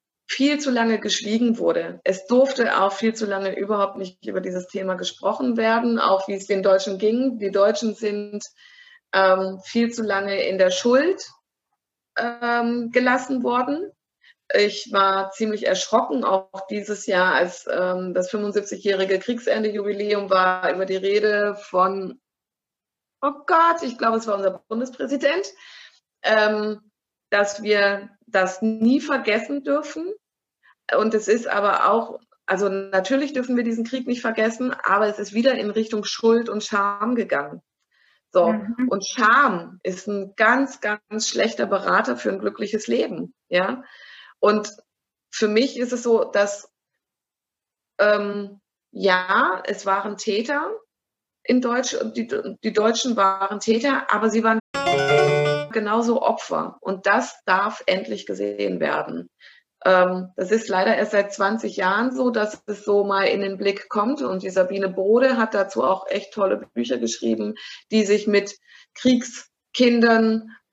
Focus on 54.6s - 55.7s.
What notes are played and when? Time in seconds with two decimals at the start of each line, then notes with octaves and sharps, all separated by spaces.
54.75 C#4 C#5
54.86 F4 F5
54.92 C#3
54.98 F#5
55.08 D3 F5
55.18 F#4 F#5
55.28 D3
55.45 D4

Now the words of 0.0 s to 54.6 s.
viel zu lange geschwiegen wurde. Es durfte auch viel zu lange überhaupt nicht über dieses Thema gesprochen werden, auch wie es den Deutschen ging. Die Deutschen sind ähm, viel zu lange in der Schuld ähm, gelassen worden. Ich war ziemlich erschrocken, auch dieses Jahr, als ähm, das 75-jährige Kriegsende-Jubiläum war, über die Rede von, oh Gott, ich glaube, es war unser Bundespräsident, ähm, dass wir das nie vergessen dürfen. Und es ist aber auch, also natürlich dürfen wir diesen Krieg nicht vergessen, aber es ist wieder in Richtung Schuld und Scham gegangen. So. Mhm. Und Scham ist ein ganz, ganz schlechter Berater für ein glückliches Leben. Ja. Und für mich ist es so, dass, ähm, ja, es waren Täter in Deutsch, die, die Deutschen waren Täter, aber sie waren